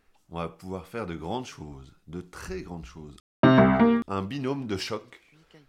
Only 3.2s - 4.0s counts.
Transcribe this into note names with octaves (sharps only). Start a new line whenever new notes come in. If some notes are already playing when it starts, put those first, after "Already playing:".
C3
C2
A#3